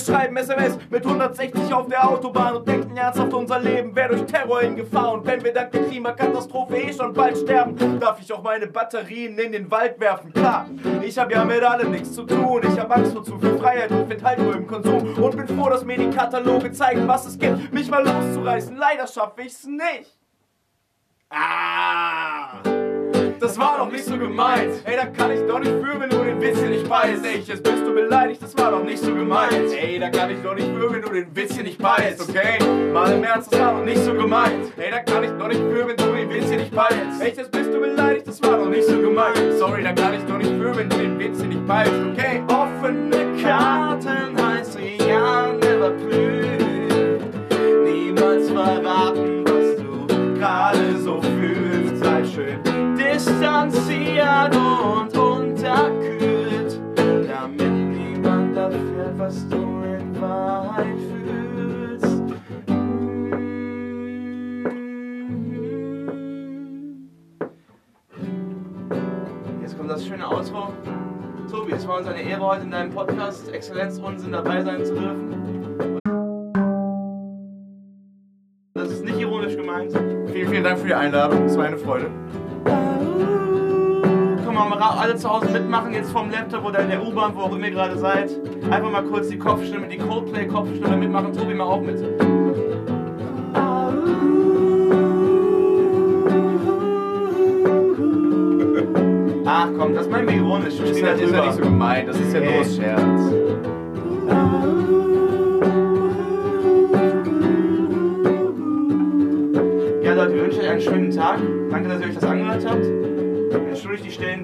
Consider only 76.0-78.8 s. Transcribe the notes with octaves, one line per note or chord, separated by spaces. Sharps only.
G#3
G3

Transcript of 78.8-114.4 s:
das ist nicht ironisch gemeint. Vielen, vielen Dank für die Einladung, es war eine Freude. Mal, alle zu Hause mitmachen, jetzt vom Laptop oder in der U-Bahn, wo auch immer ihr gerade seid. Einfach mal kurz die Kopfstimme, die Coldplay-Kopfstimme mitmachen. Tobi, mal auch mit. Ach komm, das meinen wir ironisch. Das ist ja drüber. nicht so gemeint, das ist ja nur Ey. aus Scherz. Ja, Leute, wir wünschen euch einen schönen Tag. Danke, dass ihr euch das angehört habt. Entschuldigt die Stellen,